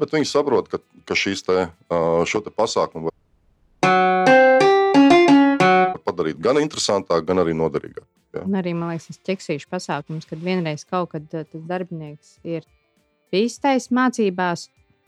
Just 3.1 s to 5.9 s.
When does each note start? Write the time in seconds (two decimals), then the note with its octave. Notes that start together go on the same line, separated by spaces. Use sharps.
3.83 F#3
4.26 C4
4.60 G4
4.94 C#4
5.10 F4
5.28 C#4
5.60 F#3